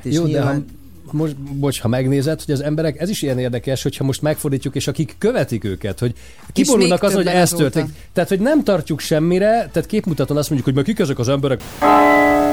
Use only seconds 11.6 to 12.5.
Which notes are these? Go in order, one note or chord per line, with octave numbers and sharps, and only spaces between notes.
D3 G#3 E5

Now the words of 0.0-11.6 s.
És Jó, nyilván... de ha, most, bocs, ha megnézed, hogy az emberek, ez is ilyen érdekes, hogyha most megfordítjuk, és akik követik őket, hogy kiborulnak az, hogy ez történik. Tehát, hogy nem tartjuk semmire, tehát képmutaton azt mondjuk, hogy meg kik ezek az emberek,